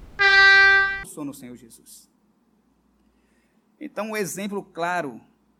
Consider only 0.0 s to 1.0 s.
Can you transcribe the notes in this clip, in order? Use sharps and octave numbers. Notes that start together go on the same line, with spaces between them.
G4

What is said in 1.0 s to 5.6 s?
sou no Senhor Jesus. Então, um exemplo claro